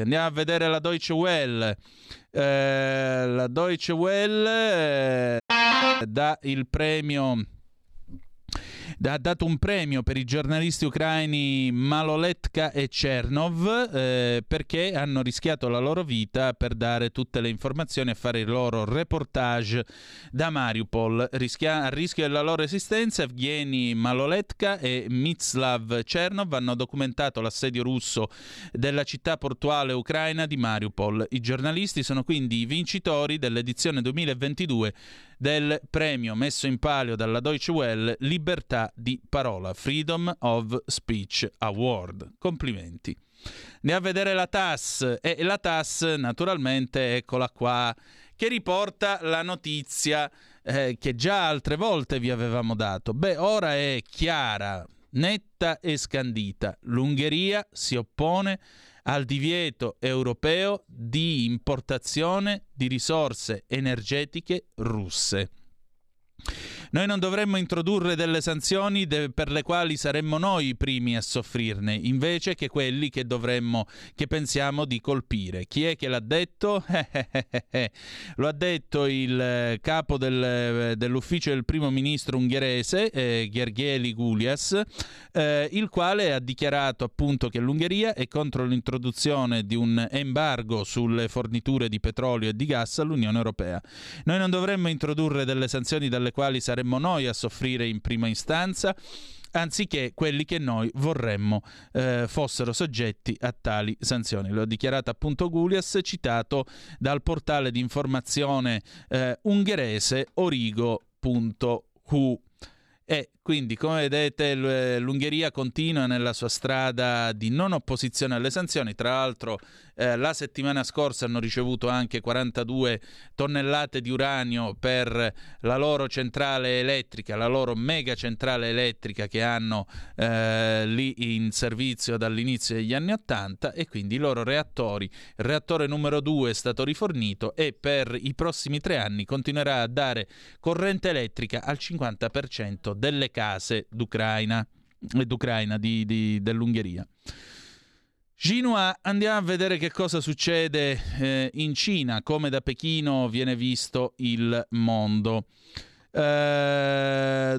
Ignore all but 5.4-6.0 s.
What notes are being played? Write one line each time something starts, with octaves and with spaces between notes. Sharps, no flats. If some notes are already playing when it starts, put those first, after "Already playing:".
A#3
C4
C4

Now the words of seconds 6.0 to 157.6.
eh, dà il premio ha dato un premio per i giornalisti ucraini Maloletka e Chernov eh, perché hanno rischiato la loro vita per dare tutte le informazioni e fare il loro reportage da Mariupol. Rischia- a rischio della loro esistenza, Evgeny Maloletka e Mitslav Chernov hanno documentato l'assedio russo della città portuale ucraina di Mariupol. I giornalisti sono quindi i vincitori dell'edizione 2022 del premio messo in palio dalla Deutsche Welle Libertà di parola, Freedom of Speech Award. Complimenti. Andiamo a vedere la TAS e la TAS naturalmente eccola qua che riporta la notizia eh, che già altre volte vi avevamo dato. Beh, ora è chiara, netta e scandita. L'Ungheria si oppone al divieto europeo di importazione di risorse energetiche russe. Noi non dovremmo introdurre delle sanzioni de- per le quali saremmo noi i primi a soffrirne, invece che quelli che dovremmo, che pensiamo di colpire. Chi è che l'ha detto? Lo ha detto il eh, capo del, dell'ufficio del primo ministro ungherese, eh, Gergely Gulias, eh, il quale ha dichiarato appunto che l'Ungheria è contro l'introduzione di un embargo sulle forniture di petrolio e di gas all'Unione Europea. Noi non dovremmo introdurre delle sanzioni dalle quali saremmo noi a soffrire in prima istanza anziché quelli che noi vorremmo eh, fossero soggetti a tali sanzioni. Lo ha dichiarato appunto Gulias, citato dal portale di informazione eh, ungherese origo.hu. E quindi, come vedete, l'Ungheria continua nella sua strada di non opposizione alle sanzioni. Tra l'altro, eh, la settimana scorsa hanno ricevuto anche 42 tonnellate di uranio per la loro centrale elettrica, la loro mega centrale elettrica che hanno eh, lì in servizio dall'inizio degli anni 80 e quindi i loro reattori. Il reattore numero 2 è stato rifornito e per i prossimi tre anni continuerà a dare corrente elettrica al 50% delle case d'Ucraina, d'Ucraina di, di, dell'Ungheria. Xinhua, andiamo a vedere che cosa succede eh, in Cina, come da Pechino viene visto il mondo. Uh,